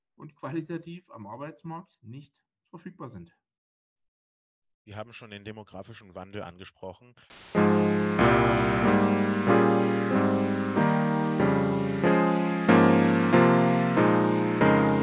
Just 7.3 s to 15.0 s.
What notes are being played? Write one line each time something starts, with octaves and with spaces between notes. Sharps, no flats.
G#2 F3 G#3
C2 A#2 G3
G#2 G3 A#3
A#2 G3 C#4 F4 G#4
G#2 G3 C4
D#3 G3 A#3 D#4 G4
F2 C#3 G3
F3 G#3 C#4 G#4 C5
G#2 F3 A#3 C#4
C3 F3 A#3 F4
A#2 F3 G#3 D#4
F2 C#3 G#3 D#4 A#4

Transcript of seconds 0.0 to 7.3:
und qualitativ am Arbeitsmarkt nicht verfügbar sind. Sie haben schon den demografischen Wandel angesprochen.